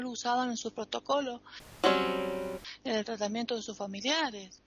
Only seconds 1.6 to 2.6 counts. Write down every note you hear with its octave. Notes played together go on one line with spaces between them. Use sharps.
F#3 G3 C4 C#4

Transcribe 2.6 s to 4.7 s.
en el tratamiento de sus familiares.